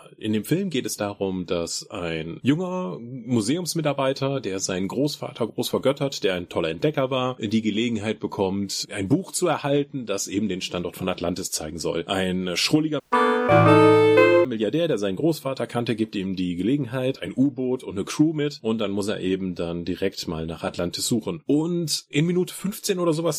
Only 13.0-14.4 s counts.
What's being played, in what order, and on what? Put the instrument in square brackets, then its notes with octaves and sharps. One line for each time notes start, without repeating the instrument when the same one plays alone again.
[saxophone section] A#3 D4 A4 [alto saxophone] B3 [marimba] B5 D6
[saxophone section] D2 F#4 [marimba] A2 E3 E4 [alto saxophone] D5
[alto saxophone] D#4 [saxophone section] A4
[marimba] F4 [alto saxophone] C5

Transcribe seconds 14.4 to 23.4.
Milliardär, der seinen Großvater kannte, gibt ihm die Gelegenheit, ein U-Boot und eine Crew mit und dann muss er eben dann direkt mal nach Atlantis suchen. Und in Minute 15 oder sowas